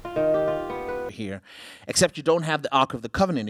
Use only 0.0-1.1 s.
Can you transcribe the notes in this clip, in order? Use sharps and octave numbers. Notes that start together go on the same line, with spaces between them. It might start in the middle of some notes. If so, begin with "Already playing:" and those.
F4
D#3
G4
F4
B3
B4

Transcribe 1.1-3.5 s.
here, except you don't have the Ark of the Covenant